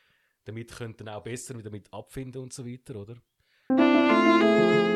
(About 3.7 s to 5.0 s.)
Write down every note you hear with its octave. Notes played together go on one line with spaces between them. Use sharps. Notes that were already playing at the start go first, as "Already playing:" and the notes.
Already playing: C4
D4 E4
E4
A3 F4
E4
A3 G#4
F3
F3